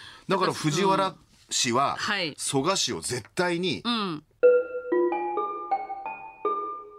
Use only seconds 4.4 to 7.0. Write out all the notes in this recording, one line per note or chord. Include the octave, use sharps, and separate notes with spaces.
B4
F4
G#5
G#4
G5
A5
G#4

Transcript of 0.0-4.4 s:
だから藤原氏ははい。蘇我氏を絶対にうん